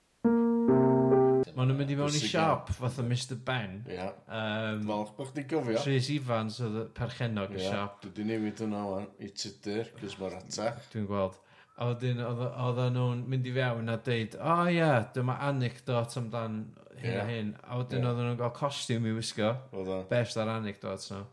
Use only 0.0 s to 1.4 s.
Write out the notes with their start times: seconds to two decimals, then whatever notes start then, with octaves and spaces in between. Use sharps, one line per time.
0.24 A#3
0.68 C3
1.11 G4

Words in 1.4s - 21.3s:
maen nhw'n mynd i mewn i siop, fatha Mr Ben. Ie. Yeah. Um, Falch bych di gofio. Rhys Ifans oedd perchenog yeah. y siop. Dwi di newid hwnna wan i tydyr, cys mae'r atach. Dwi'n gweld. A wedyn oedd nhw'n mynd i fewn a deud, o oh, ie, yeah, dyma anecdot amdan hyn yeah. a hyn. A wedyn yeah. oedden nhw'n cael costiwm i wisgo. Oedd o. Best ar anecdot, no.